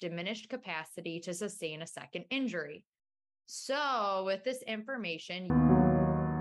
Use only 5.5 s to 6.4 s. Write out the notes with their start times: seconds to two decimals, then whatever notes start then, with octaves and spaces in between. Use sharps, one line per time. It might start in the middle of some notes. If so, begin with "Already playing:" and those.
Already playing: D#2 D#3 B3
5.69 F#3